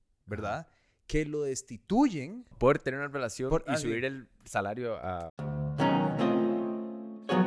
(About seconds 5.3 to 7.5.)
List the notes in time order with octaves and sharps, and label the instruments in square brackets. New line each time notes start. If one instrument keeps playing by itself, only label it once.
[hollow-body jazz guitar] D2
C#2 B2 D#3 F#3 C#4 D#4
A3 C4 C#4 F4 D#5
F3 F#3 B3 F#4 G#4 C#5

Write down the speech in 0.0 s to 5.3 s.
¿verdad? Que lo destituyen. Por tener una relación Por- y ah, sí. subir el salario a...